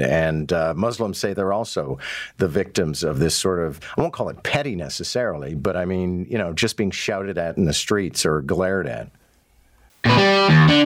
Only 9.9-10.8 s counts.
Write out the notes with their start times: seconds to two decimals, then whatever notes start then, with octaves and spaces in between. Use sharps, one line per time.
10.05 A#2 B4
10.17 G3 G4
10.49 D#2
10.69 D3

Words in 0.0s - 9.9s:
And uh, Muslims say they're also the victims of this sort of, I won't call it petty necessarily, but I mean, you know, just being shouted at in the streets or glared at.